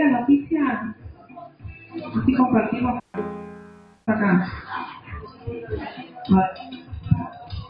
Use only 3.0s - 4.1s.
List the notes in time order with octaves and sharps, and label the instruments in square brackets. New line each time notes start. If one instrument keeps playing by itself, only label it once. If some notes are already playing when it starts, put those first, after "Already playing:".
[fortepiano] F2 G#3